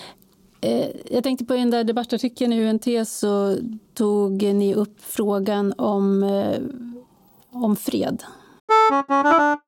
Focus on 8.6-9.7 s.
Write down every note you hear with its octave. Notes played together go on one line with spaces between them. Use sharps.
A4
C#4
C#4
D4
E4
D4